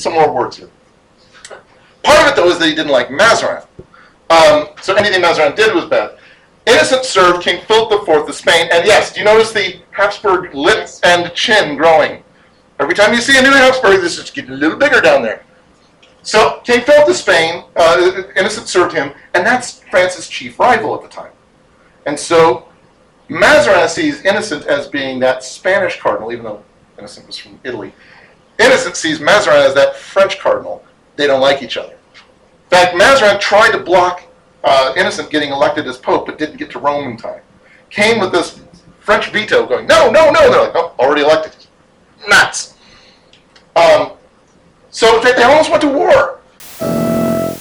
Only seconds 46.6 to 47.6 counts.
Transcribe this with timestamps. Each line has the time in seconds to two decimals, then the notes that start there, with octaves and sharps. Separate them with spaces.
46.81 F1 A#1 A#2 E3 E5